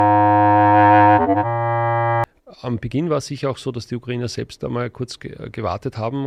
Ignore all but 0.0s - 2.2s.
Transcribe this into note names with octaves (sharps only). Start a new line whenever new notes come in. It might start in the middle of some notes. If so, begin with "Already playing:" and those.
Already playing: G#2
E2
G2
G#2
A#2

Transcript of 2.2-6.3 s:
Am Beginn war es sicher auch so, dass die Ukrainer selbst einmal kurz gewartet haben